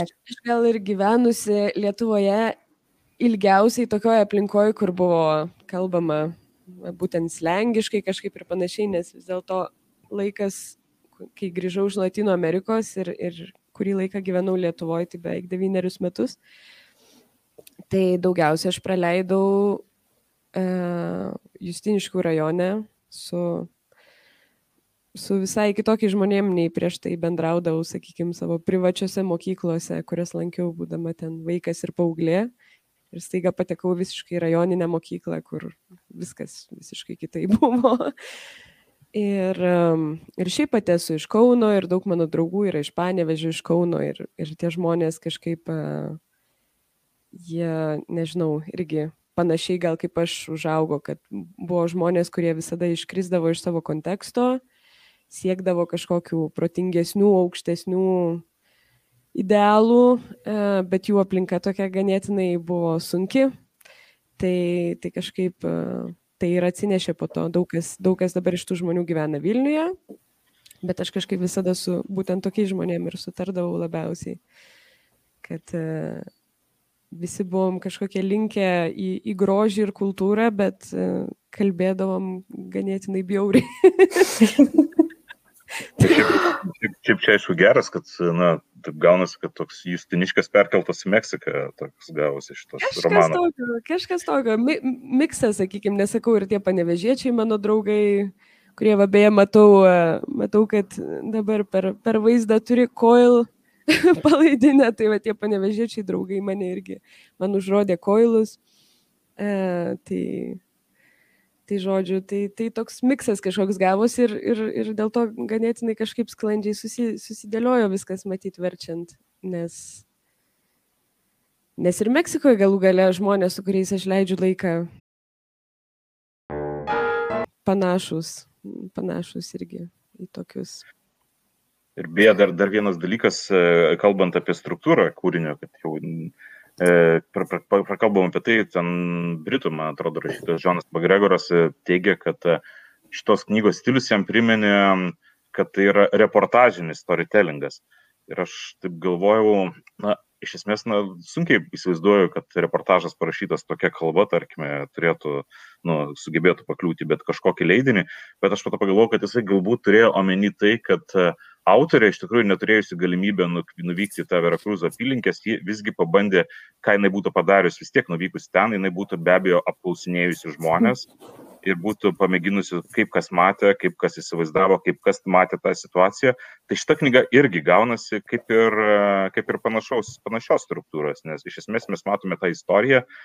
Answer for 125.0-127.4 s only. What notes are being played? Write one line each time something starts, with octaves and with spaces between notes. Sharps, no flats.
D2
B3 D4 A#4 D#5 G#5
G#4
A#2 A3 E5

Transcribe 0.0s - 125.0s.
Aš, aš gal ir gyvenusi Lietuvoje ilgiausiai tokioje aplinkoje, kur buvo kalbama būtent slengiškai kažkaip ir panašiai, nes vis dėlto laikas, kai grįžau iš Latino Amerikos ir, ir kurį laiką gyvenau Lietuvoje, tai beveik devynerius metus, tai daugiausia aš praleidau uh, Justiniškų rajone su, su visai kitokiais žmonėm, nei prieš tai bendraudavau, sakykime, savo privačiose mokyklose, kurias lankiau, būdama ten vaikas ir paauglė. Uh, ir staiga patekau visiškai rajoninę mokyklą, kur viskas visiškai kitai buvo. Ir, ir šiaip pati esu iš Kauno ir daug mano draugų yra iš Panevežio, iš Kauno ir, ir tie žmonės kažkaip, jie, nežinau, irgi panašiai gal kaip aš užaugo, kad buvo žmonės, kurie visada iškrisdavo iš savo konteksto, siekdavo kažkokių protingesnių, aukštesnių idealų, e, bet jų aplinka tokia ganėtinai buvo sunki. Tai, tai kažkaip e, tai ir atsinešė po to. Daug kas, daug kas dabar iš tų žmonių gyvena Vilniuje, bet aš kažkaip visada su būtent tokiais žmonėmis ir sutardavau labiausiai, kad e, visi buvom kažkokie linkę į, į grožį ir kultūrą, bet kalbėdavom ganėtinai bjauriai. šiaip, šiaip, čia aišku geras, kad, na, taip gaunasi, kad toks Justiniškas perkeltas į Meksiką, toks gavosi šitas kažkas romanas. Tokio, kažkas tokio, Mi, miksas, sakykime, nesakau, ir tie panevežiečiai mano draugai, kurie beje matau, matau, kad dabar per, per vaizdą turi koil palaidinę, tai va tie panevežiečiai draugai mane irgi, man užrodė koilus. E, tai Tai žodžiu, tai, tai toks miksas kažkoks gavosi ir, ir, ir dėl to ganėtinai kažkaip sklandžiai susi, susidėliojo viskas matyti verčiant, nes, nes ir Meksikoje galų gale žmonės, su kuriais aš leidžiu laiką,